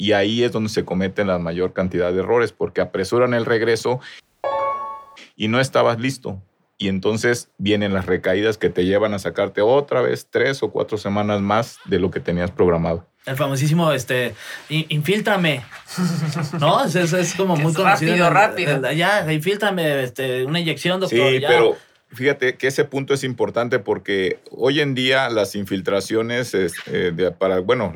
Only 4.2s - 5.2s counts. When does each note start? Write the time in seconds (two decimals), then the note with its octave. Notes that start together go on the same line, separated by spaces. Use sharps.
4.44 C#5
4.51 A5
4.59 C#6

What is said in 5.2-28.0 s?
y no estabas listo y entonces vienen las recaídas que te llevan a sacarte otra vez tres o cuatro semanas más de lo que tenías programado. El famosísimo, este, infiltrame, ¿no? Eso es, como muy conocido. Rápido, rápido. Ya, infiltrame, este, una inyección, doctor. Sí, pero fíjate que ese punto es importante porque hoy en día las infiltraciones, eh, para, bueno,